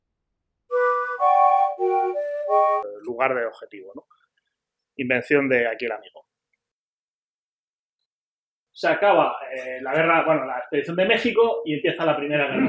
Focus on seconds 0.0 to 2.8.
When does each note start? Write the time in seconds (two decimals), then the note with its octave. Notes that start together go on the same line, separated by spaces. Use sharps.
0.72 B4 D6
1.19 D5 F#5 G5 C#6
1.78 F#4 A#4 G5
2.14 D5
2.49 G#4 D#5 G5 C#6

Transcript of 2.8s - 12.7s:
lugar de objetivo. ¿no? invención de aquí el amigo. Se acaba eh, la guerra, bueno, la expedición de México y empieza la Primera Guerra